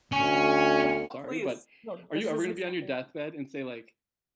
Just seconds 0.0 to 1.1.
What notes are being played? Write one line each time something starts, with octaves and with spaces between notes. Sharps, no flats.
D2 C#4